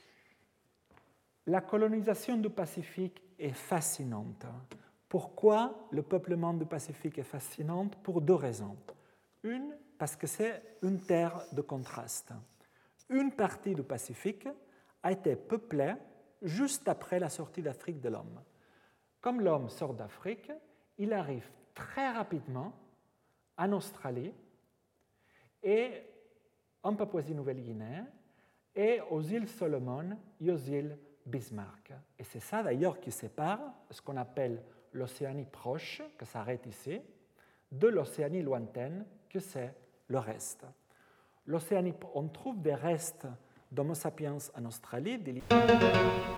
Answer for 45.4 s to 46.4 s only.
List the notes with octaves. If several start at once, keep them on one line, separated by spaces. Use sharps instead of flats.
A#3
A#3
F#3
F#3